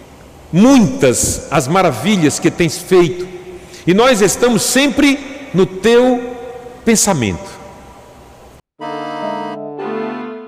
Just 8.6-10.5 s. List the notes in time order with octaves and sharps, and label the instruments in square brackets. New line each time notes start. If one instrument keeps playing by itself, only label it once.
[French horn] D3 [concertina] A#3 D#4 B5 [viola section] A4
[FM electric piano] G#3 D#5 E5
[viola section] A3 B3 F4 [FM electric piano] G4 [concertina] A5